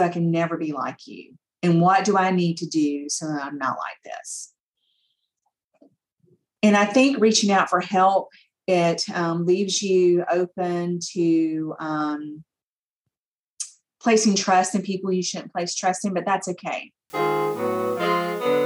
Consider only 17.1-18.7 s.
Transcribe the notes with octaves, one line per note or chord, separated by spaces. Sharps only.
D#3 G#3 C4 F4 G#4
A2 F#3 B3
F3 G#3 C4 F4 G#4
D3 F#3 B3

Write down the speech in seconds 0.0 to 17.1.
I can never be like you. And what do I need to do so that I'm not like this? And I think reaching out for help, it um, leaves you open to um, placing trust in people you shouldn't place trust in, but that's okay.